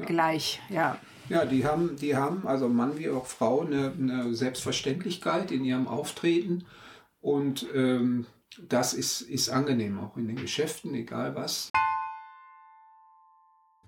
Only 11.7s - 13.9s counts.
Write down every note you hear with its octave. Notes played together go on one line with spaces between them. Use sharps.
A5 C6 F#6 C7 D#7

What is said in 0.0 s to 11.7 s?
gleich, ja. Ja, die haben, die haben, also Mann wie auch Frau, eine, eine Selbstverständlichkeit in ihrem Auftreten und ähm, das ist, ist angenehm, auch in den Geschäften, egal was.